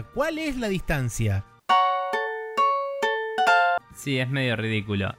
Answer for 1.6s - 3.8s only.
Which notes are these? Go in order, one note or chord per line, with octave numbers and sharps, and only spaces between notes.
C#5 F#5 A#5
A4
C#5
A4
F#5
C5 F5 A5